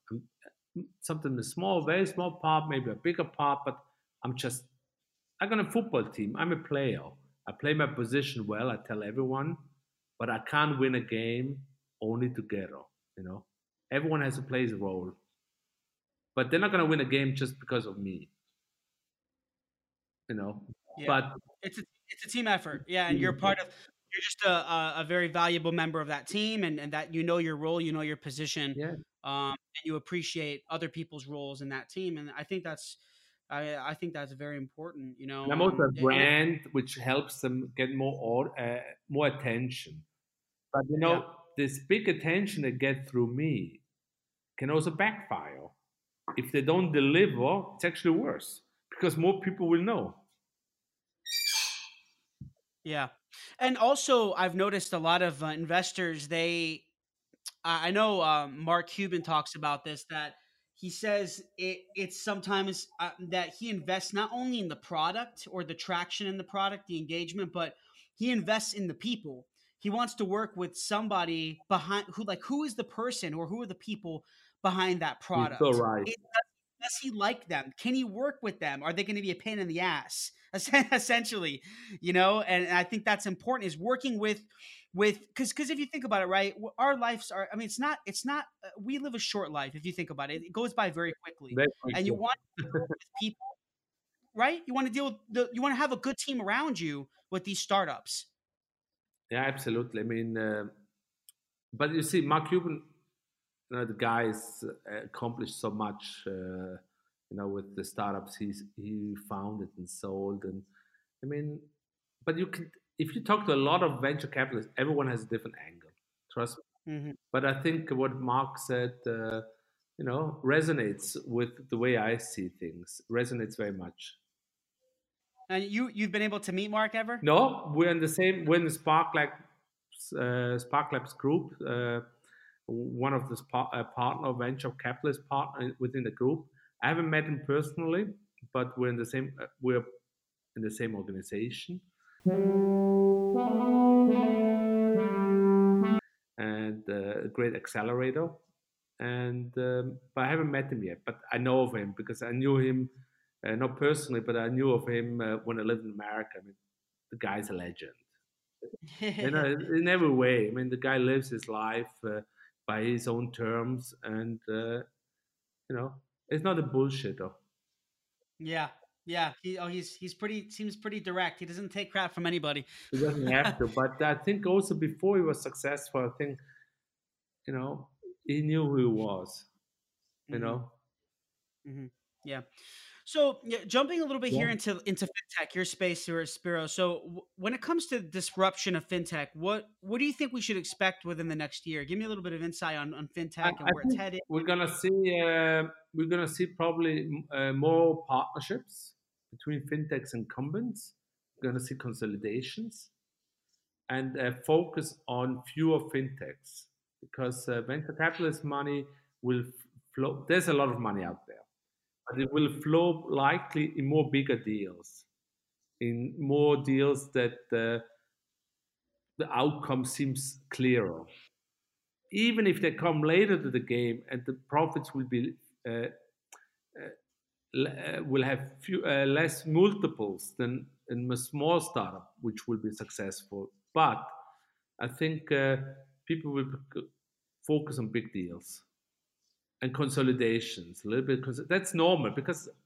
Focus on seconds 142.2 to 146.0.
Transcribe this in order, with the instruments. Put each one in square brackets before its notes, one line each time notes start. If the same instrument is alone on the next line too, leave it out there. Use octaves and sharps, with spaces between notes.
[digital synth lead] F#3
G3
B3
A3
B3
A3
B3
A3
G3
A3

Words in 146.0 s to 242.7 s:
and uh, a great accelerator. And um, but I haven't met him yet. But I know of him because I knew him, uh, not personally, but I knew of him uh, when I lived in America. I mean, the guy's a legend. you know, in every way. I mean, the guy lives his life uh, by his own terms, and uh, you know, it's not a bullshitter. Yeah, yeah. He oh he's he's pretty seems pretty direct. He doesn't take crap from anybody. He doesn't have to. But I think also before he was successful, I think you know he knew who he was. You mm-hmm. know. Mm-hmm. Yeah. So yeah, jumping a little bit yeah. here into into fintech, your space here at Spiro. So w- when it comes to disruption of fintech, what what do you think we should expect within the next year? Give me a little bit of insight on, on fintech I, and where it's headed. We're gonna see uh, we're gonna see probably uh, more partnerships between fintechs and incumbents. We're gonna see consolidations and uh, focus on fewer fintechs because uh, venture capitalist money will flow. There's a lot of money out there but it will flow likely in more bigger deals, in more deals that the outcome seems clearer. Even if they come later to the game and the profits will be uh, uh will have few, uh, less multiples than in a small startup, which will be successful. But I think uh, people will focus on big deals and consolidations a little bit because that's normal because